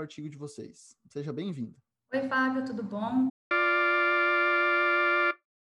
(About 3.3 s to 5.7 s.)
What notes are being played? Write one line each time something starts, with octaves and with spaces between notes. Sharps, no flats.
F4 D5